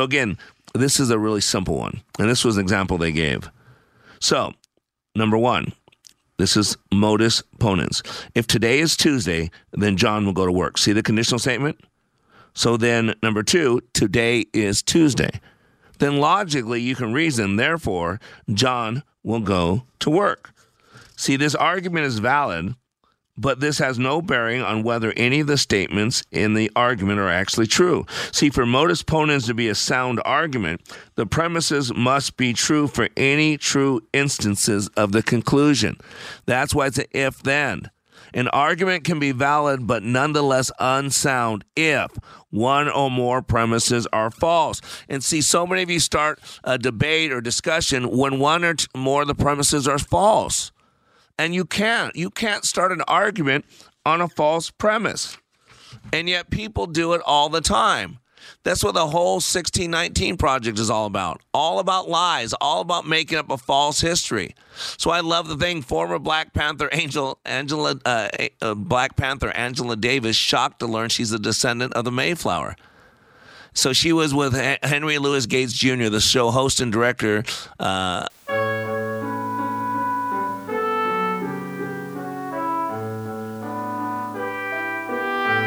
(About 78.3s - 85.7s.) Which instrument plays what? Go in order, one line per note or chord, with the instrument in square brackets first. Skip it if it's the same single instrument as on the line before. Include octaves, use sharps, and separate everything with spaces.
[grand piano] A2 [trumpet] C#5
[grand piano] A2 [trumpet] C#5
[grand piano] C#4 [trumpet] B4
[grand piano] C#4
C#4
G3
[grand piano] B3 [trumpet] A4
[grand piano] F#3
[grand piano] C#3 [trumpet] G4
[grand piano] C#3
[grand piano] C#4 [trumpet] F#4
[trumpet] E4 [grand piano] C#5
[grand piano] A2
A2
[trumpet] B3 [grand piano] D4
[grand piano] D4
[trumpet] G4 [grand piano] B4
[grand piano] E4
[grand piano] B3 [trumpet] G4
[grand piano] A2